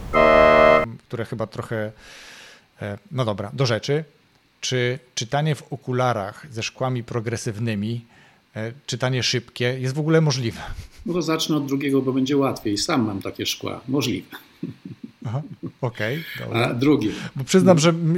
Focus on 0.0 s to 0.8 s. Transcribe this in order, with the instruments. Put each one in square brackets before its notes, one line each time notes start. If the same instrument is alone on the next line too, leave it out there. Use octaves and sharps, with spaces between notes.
[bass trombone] D#2 [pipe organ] D#5 E5 C6